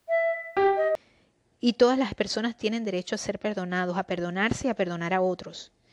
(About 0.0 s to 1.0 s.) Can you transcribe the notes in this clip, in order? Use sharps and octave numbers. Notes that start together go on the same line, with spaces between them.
E5
G4
D#5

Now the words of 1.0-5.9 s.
Y todas las personas tienen derecho a ser perdonados, a perdonarse y a perdonar a otros.